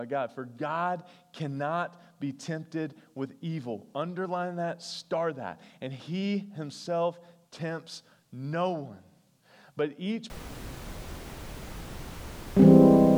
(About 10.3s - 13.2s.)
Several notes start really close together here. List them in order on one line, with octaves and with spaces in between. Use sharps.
G3 C4 E3 G#3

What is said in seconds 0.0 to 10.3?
God. For God cannot be tempted with evil. Underline that, star that. And he himself tempts no one. But each